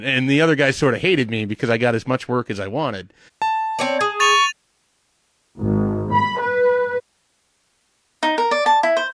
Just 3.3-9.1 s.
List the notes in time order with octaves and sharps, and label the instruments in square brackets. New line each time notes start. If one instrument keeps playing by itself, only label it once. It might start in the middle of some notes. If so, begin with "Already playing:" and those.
[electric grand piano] A5
[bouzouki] C4 C#5 D5
G#4
[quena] C#6 [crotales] A6 D#7 F7
[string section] G#1
B5
B4
[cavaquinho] D#4
A#4
D5
A5
E4
C5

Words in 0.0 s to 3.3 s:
And the other guys sort of hated me because I got as much work as I wanted.